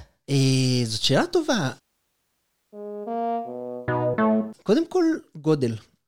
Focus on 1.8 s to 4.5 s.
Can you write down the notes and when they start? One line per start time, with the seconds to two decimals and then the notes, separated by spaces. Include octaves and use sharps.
2.73 G#3
3.07 A#3
3.46 B2
3.88 B2 D#4
4.18 A2 A3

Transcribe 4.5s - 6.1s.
קודם כל, גודל.